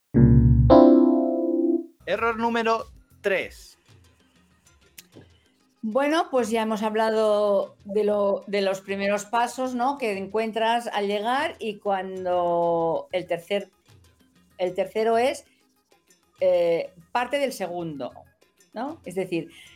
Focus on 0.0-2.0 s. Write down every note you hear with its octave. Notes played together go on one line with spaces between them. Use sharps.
C2 A#2 C#3
C4 D4 E4 F4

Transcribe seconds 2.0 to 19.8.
Error número 3. Bueno, pues ya hemos hablado de, lo, de los primeros pasos, ¿no? Que encuentras al llegar y cuando el tercer, el tercero es eh, parte del segundo, ¿no? Es decir,